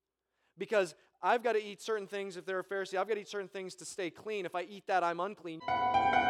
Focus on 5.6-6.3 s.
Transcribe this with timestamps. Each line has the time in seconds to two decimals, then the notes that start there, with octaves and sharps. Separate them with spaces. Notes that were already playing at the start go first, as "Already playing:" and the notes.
Already playing: B5
5.68 F#5
5.94 G5
6.13 F#5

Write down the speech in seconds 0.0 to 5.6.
because I've got to eat certain things if they're a Pharisee. I've got to eat certain things to stay clean. If I eat that, I'm unclean.